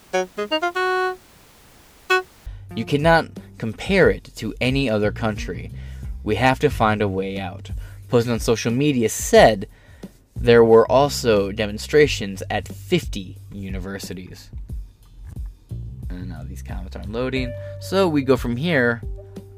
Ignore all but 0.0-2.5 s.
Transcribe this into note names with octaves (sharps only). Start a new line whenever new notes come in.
F#3
G#3
D#4
F4
F#4
F#4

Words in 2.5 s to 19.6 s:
You cannot compare it to any other country. We have to find a way out. Posting on social media said there were also demonstrations at 50 universities. And now these comments aren't loading. So we go from here.